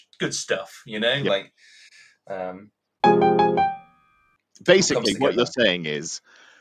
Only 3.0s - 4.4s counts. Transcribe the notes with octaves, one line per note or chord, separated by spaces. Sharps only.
C3 F3 G#3 G#5
G5
G#5
G5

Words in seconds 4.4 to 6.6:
Basically, what you're saying is